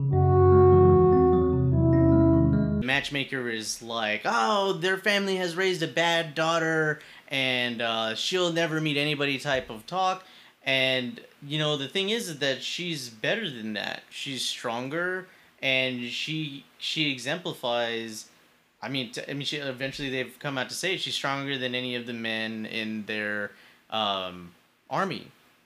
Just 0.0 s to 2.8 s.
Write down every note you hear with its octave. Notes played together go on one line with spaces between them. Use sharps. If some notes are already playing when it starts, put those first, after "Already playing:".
Already playing: C#3
F#2 F#4
F#2
G#3
E3
E2
C4
F#3
C3
E2 E4
C#4
G#3
D#3
G#3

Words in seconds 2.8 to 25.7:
matchmaker is like, "Oh, their family has raised a bad daughter and uh, she'll never meet anybody." Type of talk. And you know the thing is that she's better than that. She's stronger, and she she exemplifies. I mean, t- I mean, she eventually they've come out to say she's stronger than any of the men in their um, army,